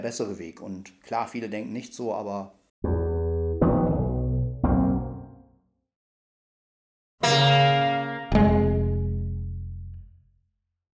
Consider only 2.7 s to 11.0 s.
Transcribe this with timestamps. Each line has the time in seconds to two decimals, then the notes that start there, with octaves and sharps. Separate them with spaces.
2.84 E2
3.61 D1 D#3 F3 B3
3.90 B1
4.63 B1 F#2 A#3 C4
7.23 C#3 A#3 F5
8.32 F1 G#3